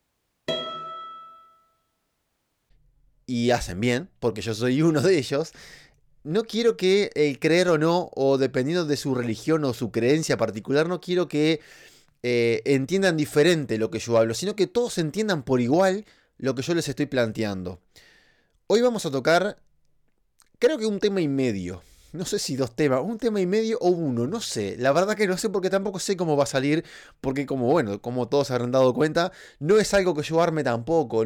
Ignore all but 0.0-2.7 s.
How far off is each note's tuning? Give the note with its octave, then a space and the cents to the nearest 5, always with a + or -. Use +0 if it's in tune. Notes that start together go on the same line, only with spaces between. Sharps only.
E5 -5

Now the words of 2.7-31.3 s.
y hacen bien, porque yo soy uno de ellos, no quiero que el creer o no, o dependiendo de su religión o su creencia particular, no quiero que eh, entiendan diferente lo que yo hablo, sino que todos entiendan por igual lo que yo les estoy planteando. Hoy vamos a tocar, creo que un tema y medio. No sé si dos temas, un tema y medio o uno, no sé. La verdad que no sé porque tampoco sé cómo va a salir. Porque como bueno, como todos habrán dado cuenta, no es algo que yo arme tampoco.